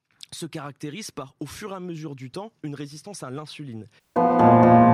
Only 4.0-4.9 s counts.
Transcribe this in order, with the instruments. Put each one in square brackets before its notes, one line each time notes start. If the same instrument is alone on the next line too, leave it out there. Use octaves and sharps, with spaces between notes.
[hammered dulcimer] F3 [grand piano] B3
[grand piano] A#2 [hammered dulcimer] F3 G#3
[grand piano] A#2 [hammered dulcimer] F3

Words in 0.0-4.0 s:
se caractérise par, au fur et à mesure du temps, une résistance à l'insuline.